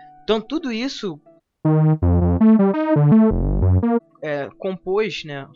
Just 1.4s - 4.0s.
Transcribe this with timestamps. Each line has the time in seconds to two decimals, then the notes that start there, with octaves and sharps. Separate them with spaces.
1.65 D#3
2.02 F2
2.21 F2
2.41 A3
2.59 G3
2.74 D#4
2.96 D3
3.12 A3
3.31 F1
3.43 G1
3.62 F#2
3.82 A#3